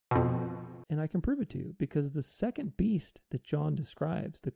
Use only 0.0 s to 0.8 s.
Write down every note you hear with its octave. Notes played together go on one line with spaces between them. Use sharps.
F2 B2